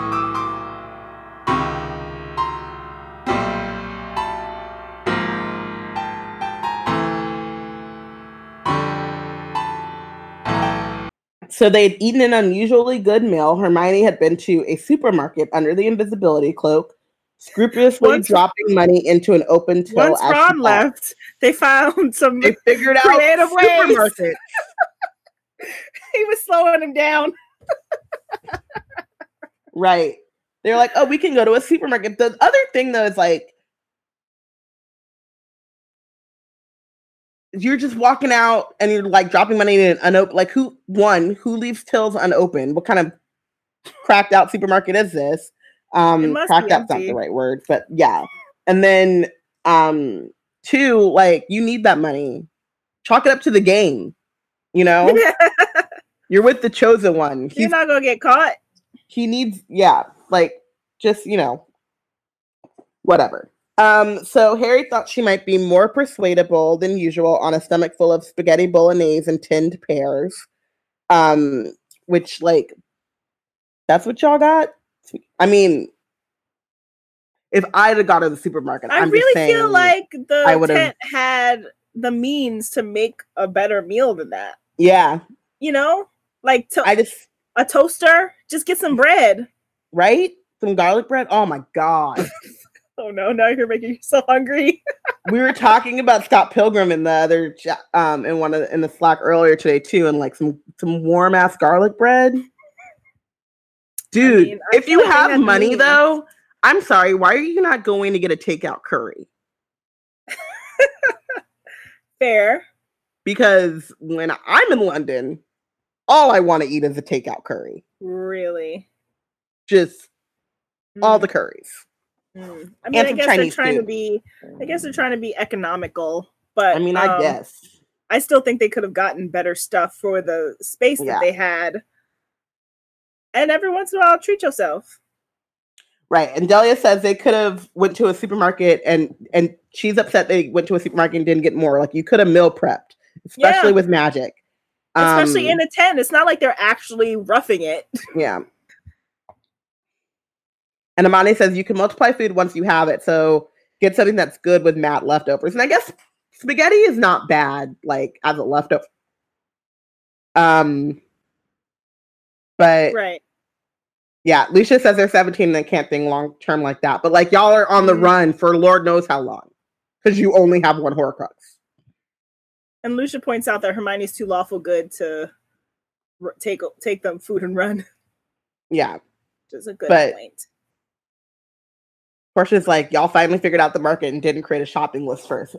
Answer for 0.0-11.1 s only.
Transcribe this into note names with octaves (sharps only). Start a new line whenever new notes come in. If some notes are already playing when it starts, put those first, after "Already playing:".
Already playing: B1 A2 E3 C#6 D#6
D6 E6
C6 D6
C#2 C3 D#3 B5 C#6
A#5 C6
B1 A#2 G3 C4
A5 B5
G#1 G#2 F3 A#3
G5 A5
G5 A5
G#5 A#5
D2 C3 E3 A3 A#5 C6
F2 D3 G3 B5 C#6
A5 B5
B1 A2 E3 A5
A#5
G5 A5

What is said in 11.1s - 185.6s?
So they had eaten an unusually good meal. Hermione had been to a supermarket under the invisibility cloak, scrupulously Once- dropping money into an open till. Once Ron left, they found some. they figured out Creative ways. supermarket. he was slowing him down. Right. They're like, oh, we can go to a supermarket. The other thing though is like you're just walking out and you're like dropping money in an unopened like who one, who leaves tills unopened? What kind of cracked out supermarket is this? Um cracked out's not the right word, but yeah. And then um two, like you need that money. Chalk it up to the game. You know? You're with the chosen one. You're He's not gonna get caught. he needs yeah like just you know whatever um so harry thought she might be more persuadable than usual on a stomach full of spaghetti bolognese and tinned pears um which like that's what y'all got i mean if i'd have gone to the supermarket I I'm really feel like the I would've- tent had the means to make a better meal than that. yeah You know, like to- i just a toaster. Just get some bread. right some garlic bread oh my god Oh no! Now you're making yourself hungry. we were talking about Scott Pilgrim in the other um in one of the, in the Slack earlier today too, and like some some warm ass garlic bread. Dude, mean, I if you have money means. though, I'm sorry, why are you not going to get a takeout curry? Fair. Because when I'm in London, all I want to eat is a takeout curry. Really. Just all Mm, the curries. mm. I mean, I guess Chinese they're trying to be. I guess they're trying to be economical, but I mean, I um, guess. I still think they could have gotten better stuff for the space Yeah. that they had. And every once in a while, treat yourself. Right. And Delia says they could have went to a supermarket and and she's upset they went to a supermarket and didn't get more. Like you could have meal prepped, especially Yeah. with magic. Especially Um, in a tent. It's not like they're actually roughing it. Yeah. And Amani says you can multiply food once you have it. So get something that's good with Matt leftovers. And I guess spaghetti is not bad, like as a leftover. Um but Right. yeah, Lucia says they're 17 and they can't think long term like that. But like y'all are on the Mhm. run for Lord knows how long. Because you only have one Horcrux. And Lucia points out that Hermione's too lawful good to r- take take them food and run, Yeah. which is a good But- point. Portia's like, y'all finally figured out the market and didn't create a shopping list first.